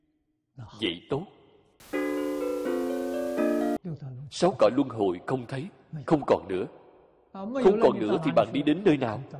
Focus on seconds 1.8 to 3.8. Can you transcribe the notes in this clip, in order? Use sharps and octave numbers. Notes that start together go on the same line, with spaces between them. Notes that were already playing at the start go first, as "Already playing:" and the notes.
D4 F#4 A4 C5
C5
B4
C4 F4 A4 C5
C#5
D5
A#3 D4 F4 A4 D#5
F5